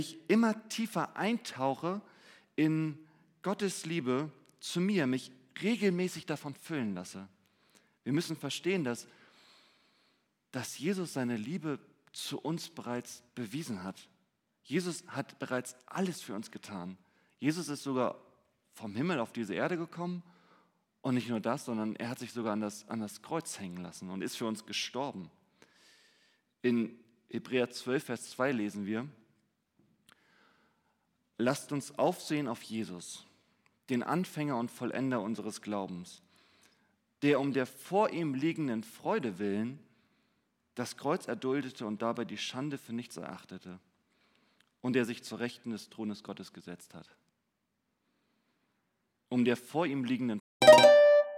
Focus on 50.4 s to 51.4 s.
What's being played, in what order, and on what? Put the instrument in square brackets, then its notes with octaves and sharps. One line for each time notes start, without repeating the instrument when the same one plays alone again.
[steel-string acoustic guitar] G5
D#5
A#5
G5
D5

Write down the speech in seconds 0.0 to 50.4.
ich immer tiefer eintauche in Gottes Liebe zu mir, mich regelmäßig davon füllen lasse, wir müssen verstehen, dass, dass Jesus seine Liebe zu uns bereits bewiesen hat. Jesus hat bereits alles für uns getan. Jesus ist sogar vom Himmel auf diese Erde gekommen und nicht nur das, sondern er hat sich sogar an das, an das Kreuz hängen lassen und ist für uns gestorben. In Hebräer 12, Vers 2 lesen wir, lasst uns aufsehen auf Jesus, den Anfänger und Vollender unseres Glaubens der um der vor ihm liegenden Freude willen das Kreuz erduldete und dabei die Schande für nichts erachtete und der sich zur Rechten des Thrones Gottes gesetzt hat. Um der vor ihm liegenden